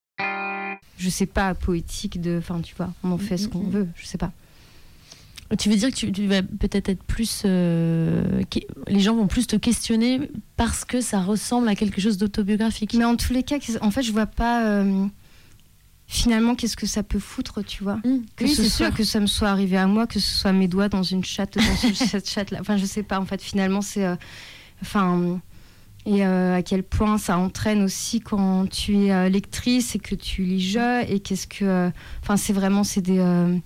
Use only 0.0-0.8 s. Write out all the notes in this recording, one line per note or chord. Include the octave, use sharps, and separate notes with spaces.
G3 D#4 F4